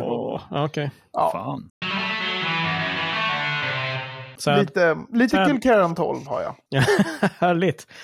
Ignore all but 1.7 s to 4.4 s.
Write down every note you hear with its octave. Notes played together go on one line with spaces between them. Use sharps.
F#3
G3
A3
F#3
E3
F#2
F#2
E3
A3
D3
C3